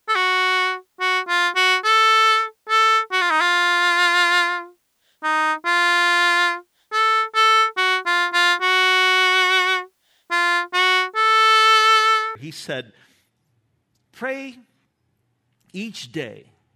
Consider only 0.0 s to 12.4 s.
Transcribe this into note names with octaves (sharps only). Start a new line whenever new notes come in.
A4
F#4
F#4
F4
F#4
A4
A4
F#4
F4
D#4
F4
D#4
F4
A4
A4
F#4
F4
F4
F#4
F4
F#4
A4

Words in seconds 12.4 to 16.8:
he said, Pray each day.